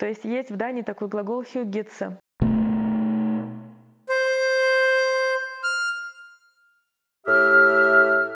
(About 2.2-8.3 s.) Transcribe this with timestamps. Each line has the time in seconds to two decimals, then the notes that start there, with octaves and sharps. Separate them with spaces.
2.42 B2 A3 B3
4.09 C5
5.63 F6
7.26 A2 G4 E5 F6